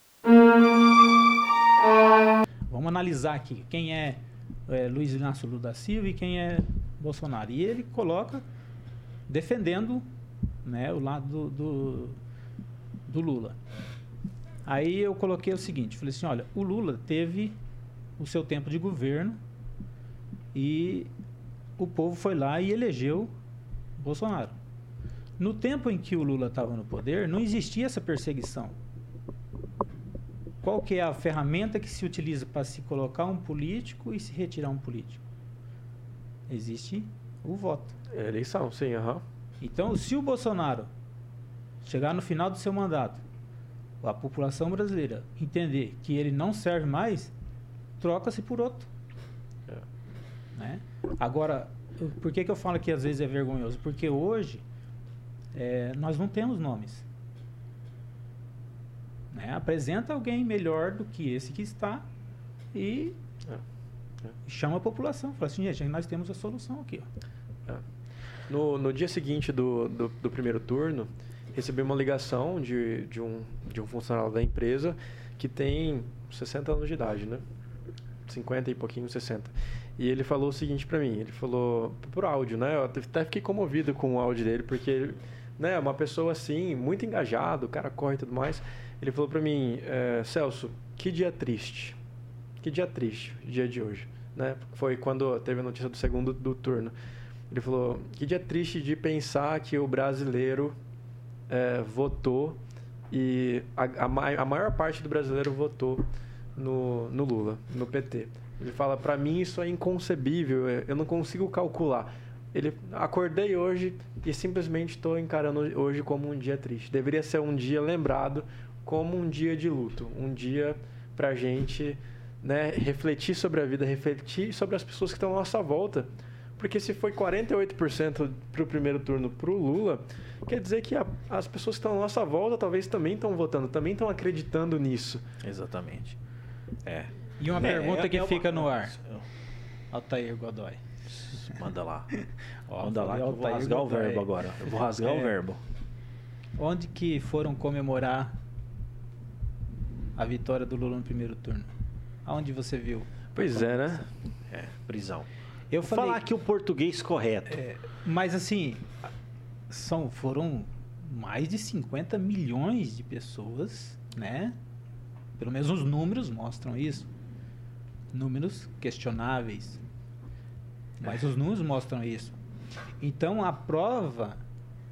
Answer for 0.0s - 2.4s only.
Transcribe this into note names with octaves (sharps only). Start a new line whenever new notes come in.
A#3
D6
A#5
A3